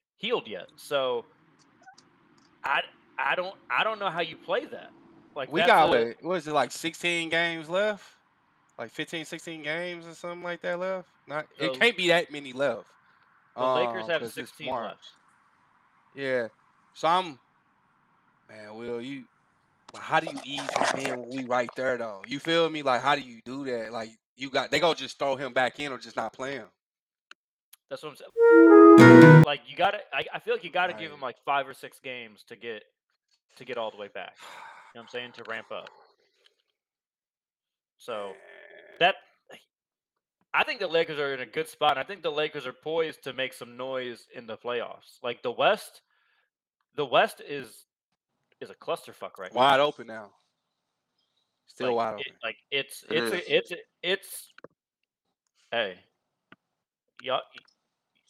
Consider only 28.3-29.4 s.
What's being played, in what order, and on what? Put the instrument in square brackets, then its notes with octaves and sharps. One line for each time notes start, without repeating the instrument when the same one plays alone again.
[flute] A#4
[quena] E4
[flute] G#4
[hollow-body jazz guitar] B1 B2 A#4 [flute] B4
[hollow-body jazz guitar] D#3